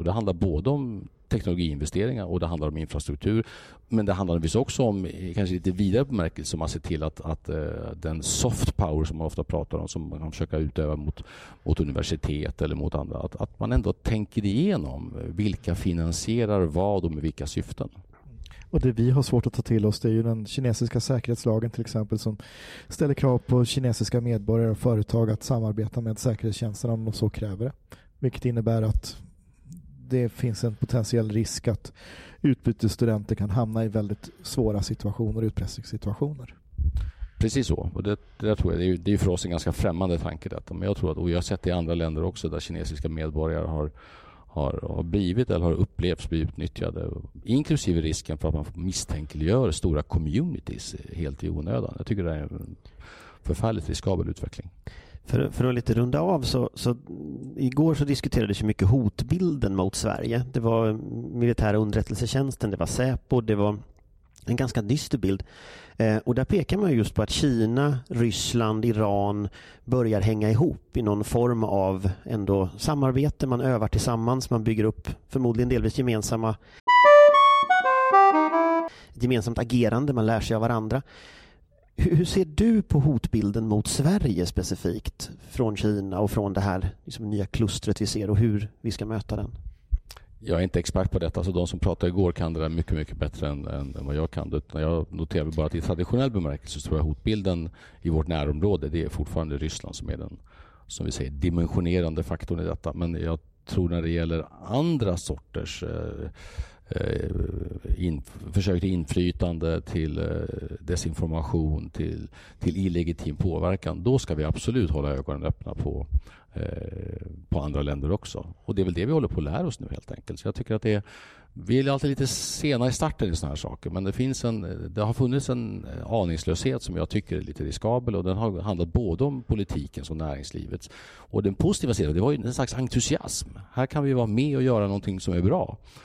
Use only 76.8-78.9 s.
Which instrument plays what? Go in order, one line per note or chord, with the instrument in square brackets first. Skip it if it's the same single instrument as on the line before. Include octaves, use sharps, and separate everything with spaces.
[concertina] B5
D5
C#6
F#5
C5
G4
D#4
E4